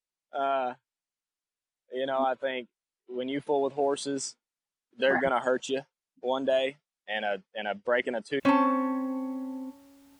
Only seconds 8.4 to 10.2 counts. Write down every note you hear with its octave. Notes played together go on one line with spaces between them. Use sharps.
C4 C#4 C5 C#5 A5